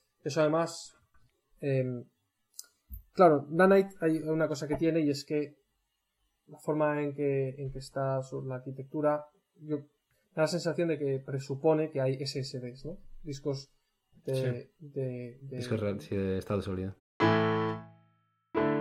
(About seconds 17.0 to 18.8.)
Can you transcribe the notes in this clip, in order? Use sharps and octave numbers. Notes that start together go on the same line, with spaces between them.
A2 E3 A3 E4
D3 A3 E4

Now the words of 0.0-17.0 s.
Eso además, eh, claro, Nanite hay una cosa que tiene y es que la forma en que, en que está la arquitectura, yo da la sensación de que presupone que hay SSDs, ¿no? Discos de, de, Discos de estado sólido.